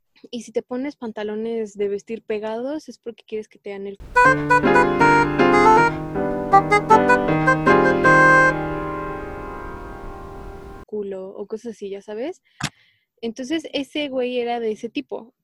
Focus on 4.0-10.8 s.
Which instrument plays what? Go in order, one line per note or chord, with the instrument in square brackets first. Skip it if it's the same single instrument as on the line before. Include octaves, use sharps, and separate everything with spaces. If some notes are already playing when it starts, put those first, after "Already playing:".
[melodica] B4
[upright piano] D3 [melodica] C5
[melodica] B4
[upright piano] G3 C4 F4 G#4
[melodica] B4
[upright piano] D3 [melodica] A#4
[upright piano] G3 C4 F4 G#4
[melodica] G#4
A4
[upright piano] D#3 [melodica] A#4
[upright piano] G3 B3 D4
[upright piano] D#3 [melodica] G4
[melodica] G#4
[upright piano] G3 B3 D4 [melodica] A4
[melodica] B4
[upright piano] D#3
[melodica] C5
[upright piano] G3 C4 F4 G#4 [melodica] C5
[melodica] C5
[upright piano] D#3 [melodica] C5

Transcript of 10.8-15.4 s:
culo o cosas así, ya sabes. Entonces ese güey era de ese tipo.